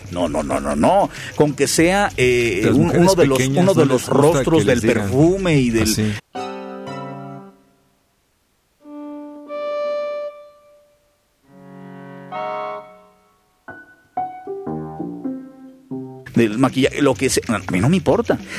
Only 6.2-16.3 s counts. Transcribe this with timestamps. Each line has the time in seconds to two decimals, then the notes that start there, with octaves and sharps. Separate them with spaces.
6.35 G3 C4 G4 A4 F#5 D#6 E6
6.87 C#3 B5 E6
8.83 D4
9.48 D5
11.48 C#3 F#3
12.32 D#3 G#3 E5 F#5 A#5 C#6
13.68 F#6
14.17 F#5
14.47 G4
14.67 D#2
14.99 A#1
15.24 C4
15.91 C3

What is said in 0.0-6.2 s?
No, no, no, no, no. Con que sea eh, un- uno de los, uno de no los rostros del digan perfume y del, así.